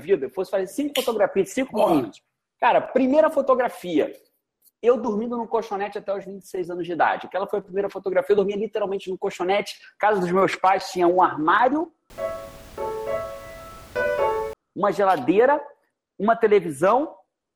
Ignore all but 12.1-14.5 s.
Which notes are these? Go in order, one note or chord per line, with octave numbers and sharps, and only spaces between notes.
C#5 E5
A4 C#5
C#5 E5
B4 D5
A4 C#5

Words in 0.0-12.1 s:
vida, fosse fazer cinco fotografias, cinco Boa. minutos. Cara, primeira fotografia, eu dormindo no colchonete até os 26 anos de idade. Aquela foi a primeira fotografia, eu dormia literalmente no colchonete. Casa dos meus pais tinha um armário,